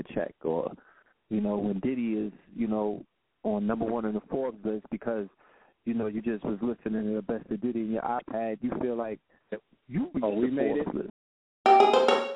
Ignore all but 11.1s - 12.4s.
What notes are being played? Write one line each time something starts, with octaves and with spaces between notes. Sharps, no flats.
G4
G#4
C5
C#5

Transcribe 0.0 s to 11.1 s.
the check, or you know, when Diddy is, you know, on number one in the Forbes list because you know you just was listening to the best of Diddy in your iPad, you feel like you oh, reached Oh, we the made Forbes it?